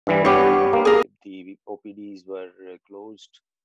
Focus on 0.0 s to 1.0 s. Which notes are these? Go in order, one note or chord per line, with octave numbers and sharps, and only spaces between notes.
G2 E3 G3
G2 B3 G4 C#5
A#3
G#4 A#4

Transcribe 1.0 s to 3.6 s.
the OPDs were closed